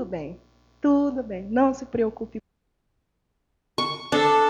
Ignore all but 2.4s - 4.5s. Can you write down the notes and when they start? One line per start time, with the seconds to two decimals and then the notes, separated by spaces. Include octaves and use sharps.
3.78 C#6
4.12 D4 A4